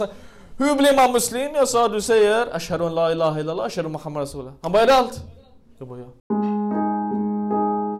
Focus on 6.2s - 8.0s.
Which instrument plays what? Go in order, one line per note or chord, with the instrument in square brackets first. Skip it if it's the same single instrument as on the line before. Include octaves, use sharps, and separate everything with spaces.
[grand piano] G#3
D#4 G#4
G#3
D#4 G#4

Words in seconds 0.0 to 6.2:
sa Hur blir man muslim? Jag sa du säger ashhadu an la ilaha illa ashhadu muhammad rasul. Han bara är det allt? Jag bara ja.